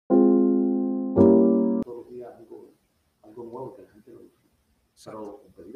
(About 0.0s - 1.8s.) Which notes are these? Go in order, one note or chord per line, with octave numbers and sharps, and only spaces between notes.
G#3 C4 F4
G3 A#3 C#4 E4 G4